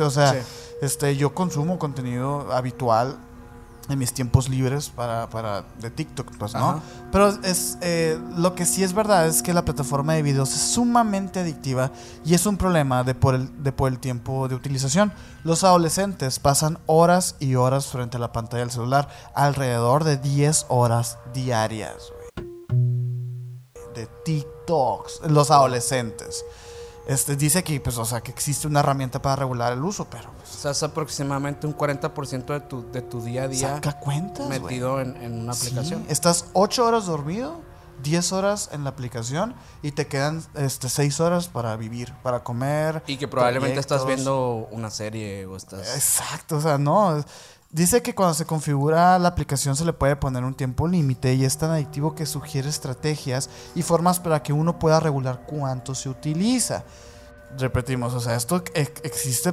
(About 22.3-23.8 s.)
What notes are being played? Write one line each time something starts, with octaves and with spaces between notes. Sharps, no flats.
F4
B2